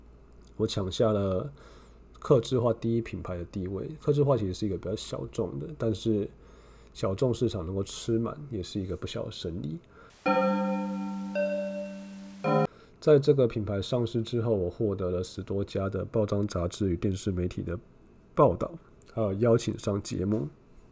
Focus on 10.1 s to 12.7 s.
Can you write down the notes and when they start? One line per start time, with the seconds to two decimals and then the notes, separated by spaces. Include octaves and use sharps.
10.26 G3 D4 C5
11.35 D5
12.44 D#3 A3 D4 C5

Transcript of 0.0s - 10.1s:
我抢下了客制化第一品牌的地位。客制化其实是一个比较小众的，但是小众市场能够吃满，也是一个不小的生意。